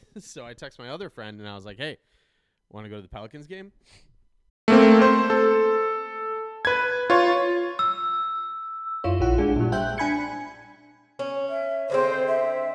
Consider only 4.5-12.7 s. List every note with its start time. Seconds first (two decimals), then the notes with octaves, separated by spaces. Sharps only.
4.68 A3 A#3 C4
5.02 C5
5.30 A4
6.65 B4 G#6
7.10 F4 C#5
7.79 E6
9.04 F#2 E4 F4 C#5
9.20 A#1 E4 F4 F#5
9.38 G#3 D4 G#4
9.56 A#2 G3
9.72 C5 E5 G5 F#6 G6
9.98 D4 G#5 B5 G#6 C#7
11.19 C#4
11.49 E5
11.90 D3 G#3 C4 C5
12.27 E5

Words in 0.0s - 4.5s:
so I text my other friend and I was like, Hey, want to go to the Pelicans game?